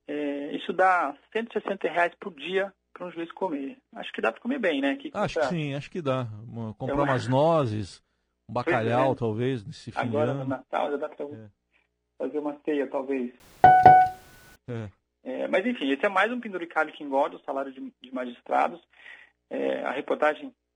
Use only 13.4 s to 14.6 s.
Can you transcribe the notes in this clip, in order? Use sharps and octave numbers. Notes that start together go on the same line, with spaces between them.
F#5
F#5